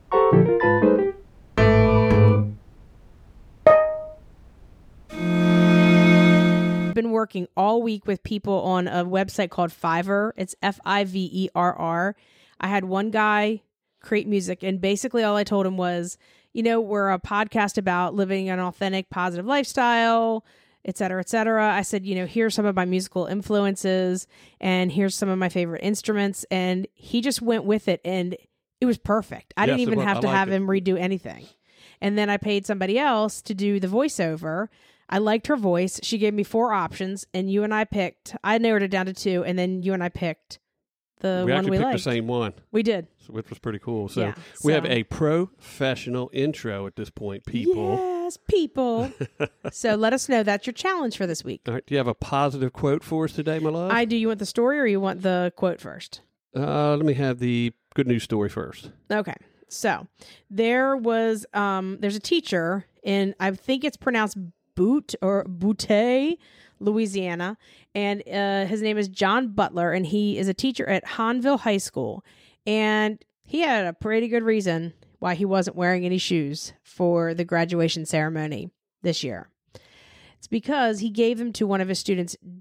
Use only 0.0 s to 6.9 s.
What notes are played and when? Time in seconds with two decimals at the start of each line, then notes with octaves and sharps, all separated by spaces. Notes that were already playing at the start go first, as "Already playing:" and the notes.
0.12 G4 A4 C5 F#5 A#5 C#6
0.32 A#2 D3 F3 E4 G4 A4
0.46 F4 A#4
0.60 G#2 F4 B4 A5 B5 A6
0.81 G3 A3 D#4 G#4 B4 C5
0.98 G4
1.58 G#1 A2 A3 B4 D6
2.10 G#2 C4
3.67 D#5
5.15 F3 A3 D#4